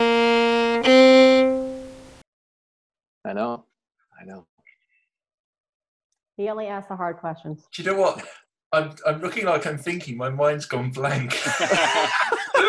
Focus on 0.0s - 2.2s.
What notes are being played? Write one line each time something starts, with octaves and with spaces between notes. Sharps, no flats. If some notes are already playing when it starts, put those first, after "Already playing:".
Already playing: A#3
C4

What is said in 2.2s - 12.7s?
I know. I know. He only asks the hard questions. do you know what? I'm I'm looking like I'm thinking, my mind's gone blank.